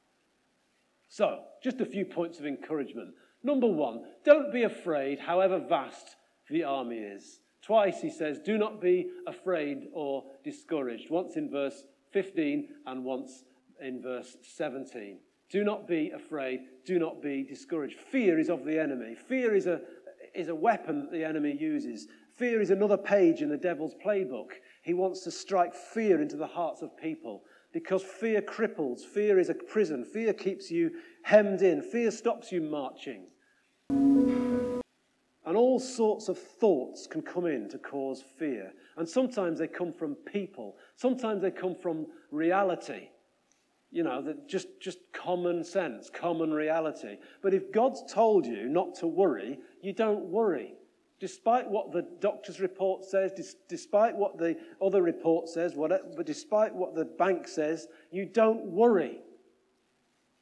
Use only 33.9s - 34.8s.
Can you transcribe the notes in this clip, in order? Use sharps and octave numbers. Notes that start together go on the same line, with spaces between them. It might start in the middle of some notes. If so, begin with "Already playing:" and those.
Already playing: C#3 B3
B3
B3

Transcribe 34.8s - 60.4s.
And all sorts of thoughts can come in to cause fear. And sometimes they come from people, sometimes they come from reality you know, just, just common sense, common reality. But if God's told you not to worry, you don't worry. Despite what the doctor's report says, dis- despite what the other report says, whatever, but despite what the bank says, you don't worry.